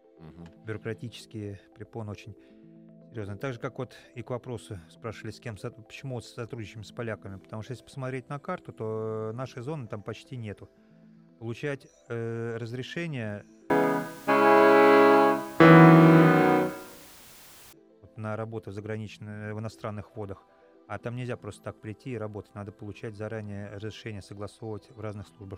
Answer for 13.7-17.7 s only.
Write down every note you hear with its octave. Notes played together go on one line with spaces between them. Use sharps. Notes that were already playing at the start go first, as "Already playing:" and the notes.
Already playing: C#3 E3 G#3 B3
C#3 G#3 C#4 E4
F#2 D#3 E3 F#3 B3